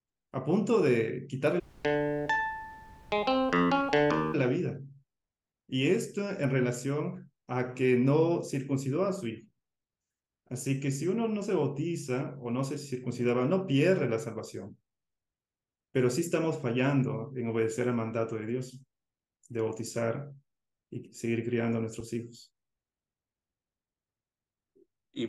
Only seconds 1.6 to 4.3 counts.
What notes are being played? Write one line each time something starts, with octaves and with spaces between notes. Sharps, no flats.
D3
A5
G#3
C4
F2
C#4
D3
D#2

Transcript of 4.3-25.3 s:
la vida. Y esto en relación a que no circuncidó a su hijo. Así que si uno no se bautiza o no se circuncidaba, no pierde la salvación. Pero sí estamos fallando en obedecer al mandato de Dios, de bautizar y seguir criando a nuestros hijos. Y